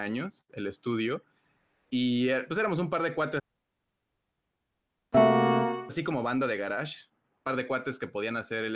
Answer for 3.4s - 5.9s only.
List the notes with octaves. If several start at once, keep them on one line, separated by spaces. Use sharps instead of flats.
C3 A3 A#3 F#4 E5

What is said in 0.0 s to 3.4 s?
años, el estudio, y eh, pues éramos un par de cuates,